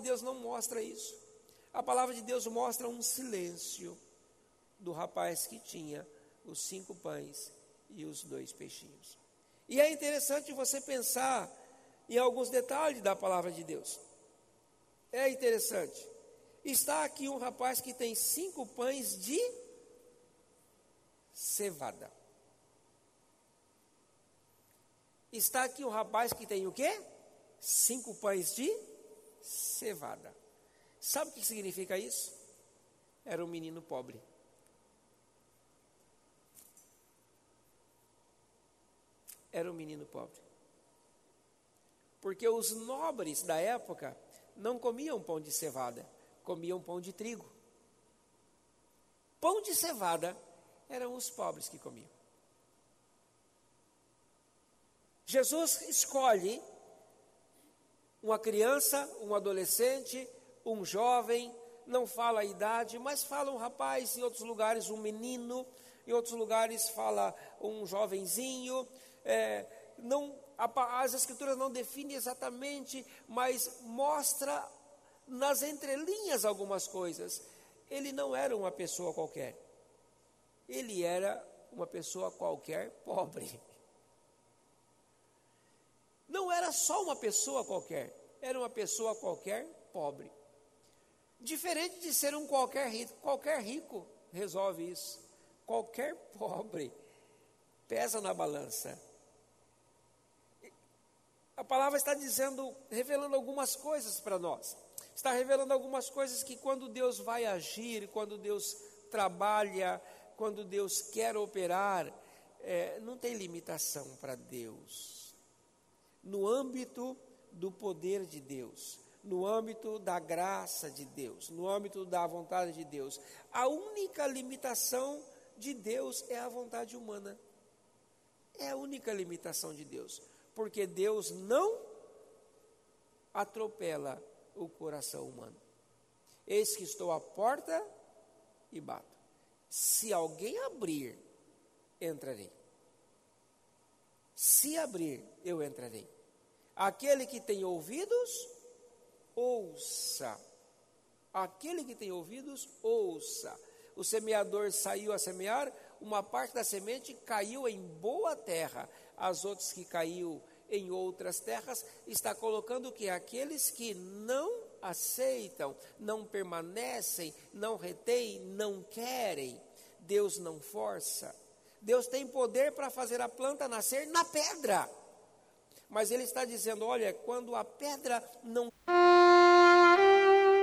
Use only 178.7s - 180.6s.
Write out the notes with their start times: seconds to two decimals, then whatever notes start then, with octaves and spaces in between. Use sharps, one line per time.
178.91 F4
179.99 G4